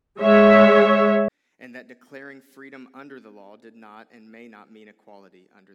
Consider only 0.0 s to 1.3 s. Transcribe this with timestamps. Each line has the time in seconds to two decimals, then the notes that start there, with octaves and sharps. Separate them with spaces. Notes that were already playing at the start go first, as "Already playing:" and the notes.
0.20 G#3 C#5 E5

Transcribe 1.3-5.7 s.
and that declaring freedom under the law did not and may not mean equality under